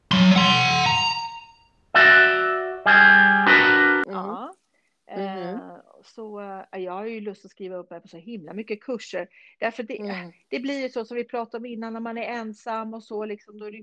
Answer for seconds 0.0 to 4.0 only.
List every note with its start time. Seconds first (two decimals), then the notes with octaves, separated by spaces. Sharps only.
0.12 F#3 C6
0.36 F#5 C6
0.86 A#5
1.94 F#4 D5 E5
2.86 G3 G#4
3.47 D4 F#4 A#4 B4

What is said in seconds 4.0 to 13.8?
Ja. Mm. Uh, så uh, jag har ju lust att skriva upp mig på så himla mycket kurser. Därför det, mm. det blir ju så som vi pratade om innan när man är ensam och så, liksom, då är det